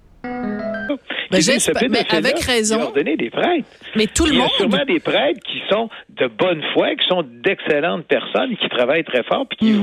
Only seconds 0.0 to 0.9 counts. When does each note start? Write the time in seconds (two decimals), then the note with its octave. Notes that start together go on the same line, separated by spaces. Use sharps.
0.24 B3
0.43 G#3
0.59 E5
0.74 G6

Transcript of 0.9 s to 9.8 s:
Ben, Qui disent, j'espère- ce mais avec raison. Il a ordonné des prêtres. Mais tout le Il y a monde. sûrement des prêtres qui sont de bonne foi, qui sont d'excellentes personnes, qui travaillent très fort, puis qui Mm.